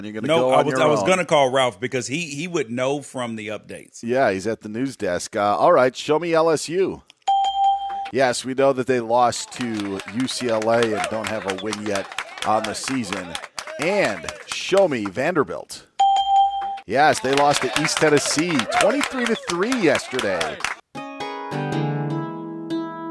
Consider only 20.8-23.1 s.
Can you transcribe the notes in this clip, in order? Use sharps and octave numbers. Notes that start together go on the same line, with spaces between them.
C#4 D#5
G#4 A#4 B4 C#6
D3 G3 B3 G5
D3 E3 G#3 A#3
E4
E4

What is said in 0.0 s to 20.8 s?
You're going to No, go I was I was own. gonna call Ralph because he he would know from the updates. Yeah, he's at the news desk. Uh, all right, show me LSU. Yes, we know that they lost to UCLA and don't have a win yet on the season. And show me Vanderbilt. Yes, they lost to East Tennessee 23 to 3 yesterday.